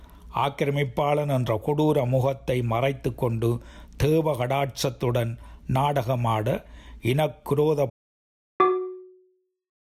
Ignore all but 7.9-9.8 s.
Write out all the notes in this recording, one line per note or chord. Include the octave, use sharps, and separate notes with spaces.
F#4 D6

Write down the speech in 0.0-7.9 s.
ஆக்கிரமிப்பாளன் என்ற கொடூர முகத்தை மறைத்து கொண்டு தேவ கடாட்சத்துடன் நாடகமாட இனக்குரோத